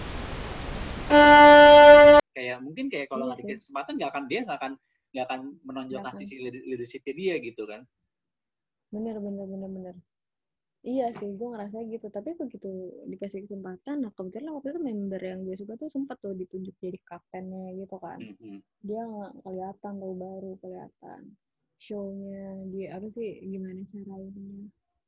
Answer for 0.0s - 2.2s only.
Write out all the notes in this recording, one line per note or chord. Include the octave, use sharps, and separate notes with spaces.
D4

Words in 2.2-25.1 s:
Kayak mungkin kayak kalau iya nggak dikasih kesempatan nggak akan dia nggak akan nggak akan menonjolkan sisi leadershipnya dia gitu kan? Bener bener bener bener. Iya sih, gue ngerasa gitu. Tapi begitu dikasih kesempatan, nah kebetulan waktu itu member yang gue suka tuh sempat tuh ditunjuk jadi kaptennya gitu kan. Mm-hmm. Dia nggak kelihatan tuh baru kelihatan shownya dia apa sih gimana cara ininya